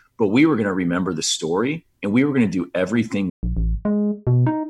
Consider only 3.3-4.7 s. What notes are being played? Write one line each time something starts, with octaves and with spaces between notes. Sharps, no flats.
A#1
A1
G#3
B2
D#4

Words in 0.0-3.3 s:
but we were going to remember the story and we were going to do everything